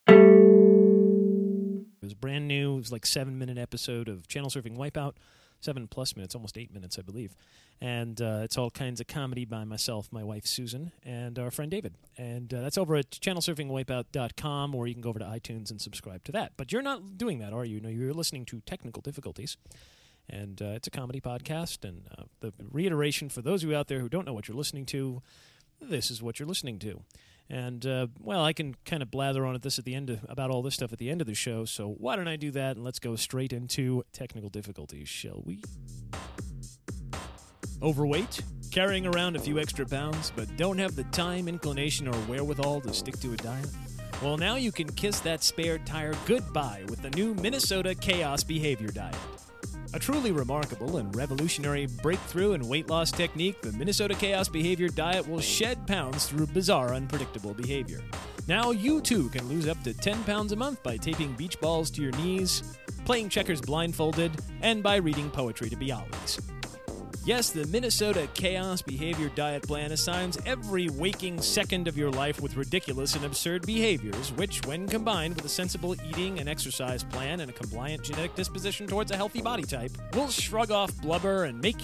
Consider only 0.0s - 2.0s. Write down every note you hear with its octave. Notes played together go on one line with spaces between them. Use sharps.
G3 A3